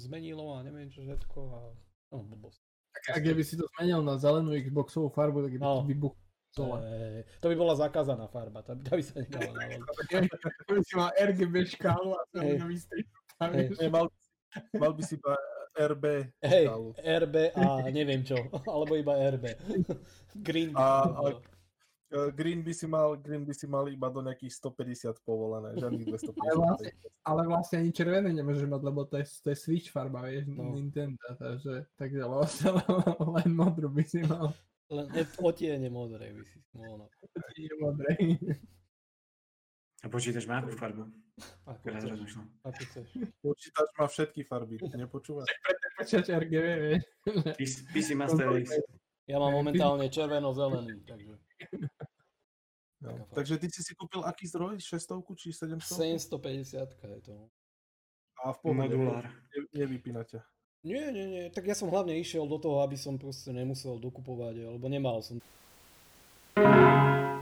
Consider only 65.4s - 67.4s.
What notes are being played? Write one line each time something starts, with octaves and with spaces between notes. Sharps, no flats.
G#3
C#3
F#2
C#3